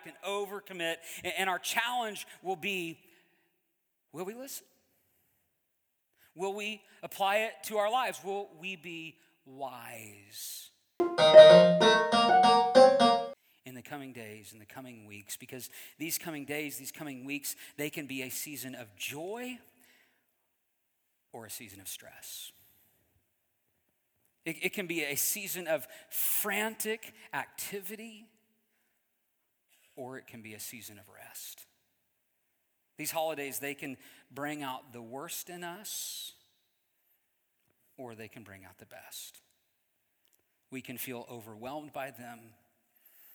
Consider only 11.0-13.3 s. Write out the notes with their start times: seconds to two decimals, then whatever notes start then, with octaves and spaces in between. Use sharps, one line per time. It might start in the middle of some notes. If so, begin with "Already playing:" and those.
Already playing: F4
11.18 D#3
11.34 D#3 D#5
11.50 F3
11.80 A3 A#4
12.12 A#3
12.29 F#5
12.43 A#3
12.75 C4 C#5
13.00 A#3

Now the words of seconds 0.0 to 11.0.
and overcommit. And our challenge will be Will we listen? Will we apply it to our lives? Will we be wise